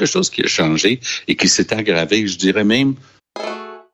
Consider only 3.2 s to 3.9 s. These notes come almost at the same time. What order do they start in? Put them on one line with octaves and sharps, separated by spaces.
G#4 A4 A3 F#4